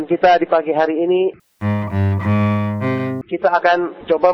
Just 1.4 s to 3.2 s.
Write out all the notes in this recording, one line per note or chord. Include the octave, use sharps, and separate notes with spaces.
G#2
G2
G#2
C3